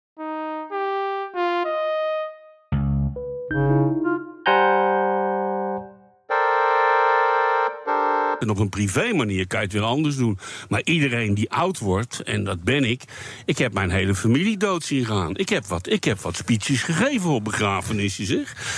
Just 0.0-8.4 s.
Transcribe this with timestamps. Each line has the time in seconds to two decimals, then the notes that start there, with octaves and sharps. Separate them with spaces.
0.19 D#4
0.72 G4
1.35 F4
1.65 D#5
2.72 C#2
3.16 B4
3.51 G1 C#3 D#4 G6
3.70 D#4 E4
4.04 F4
4.46 G3 C5 F#5 G#5 A#5 G6
6.30 A4 A#4 C5 D5 G5
7.87 D4 G4 A4 A#4 C5